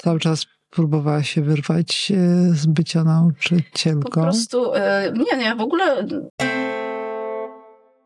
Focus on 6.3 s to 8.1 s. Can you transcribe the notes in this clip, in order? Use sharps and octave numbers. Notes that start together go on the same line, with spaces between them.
A3 C4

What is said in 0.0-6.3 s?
Cały czas próbowała się wyrwać e, z bycia nauczycielką? Po prostu, e, nie, nie, ja w ogóle